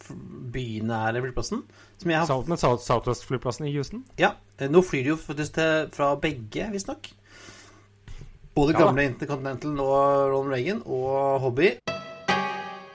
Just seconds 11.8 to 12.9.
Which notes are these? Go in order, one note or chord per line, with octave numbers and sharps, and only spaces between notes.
E5
G4 G#4 C#5 D#5 G5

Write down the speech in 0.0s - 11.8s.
bynære flyplassen. Som jeg har South, med South, Southwest-flyplassen i Houston. Ja, eh, nå flyr de jo faktisk til, fra begge, visstnok. Både Ja gamle Intercontinental og Ronald Reagan og Hobby.